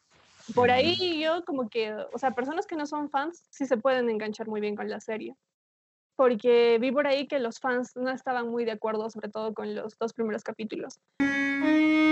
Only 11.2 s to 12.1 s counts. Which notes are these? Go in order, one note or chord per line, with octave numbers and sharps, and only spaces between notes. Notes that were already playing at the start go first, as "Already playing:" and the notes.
Already playing: C#4
D#4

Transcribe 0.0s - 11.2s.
Por ahí yo como que, o sea, personas que no son fans sí se pueden enganchar muy bien con la serie, porque vi por ahí que los fans no estaban muy de acuerdo, sobre todo con los dos primeros capítulos.